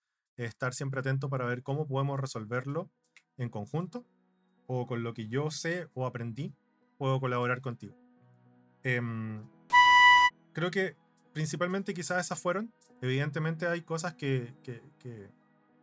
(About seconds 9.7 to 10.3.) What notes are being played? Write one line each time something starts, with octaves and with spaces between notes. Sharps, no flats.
B5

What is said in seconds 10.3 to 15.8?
creo que principalmente quizás esas fueron. Evidentemente hay cosas que, que, que